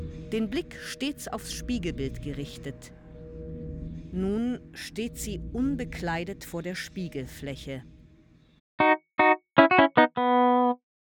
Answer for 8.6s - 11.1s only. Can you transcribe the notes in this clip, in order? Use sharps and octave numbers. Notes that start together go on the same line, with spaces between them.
D#4 F#4
D#4 F#4
C#4 E4
F#4
C#4 E4
B3 D#4
B3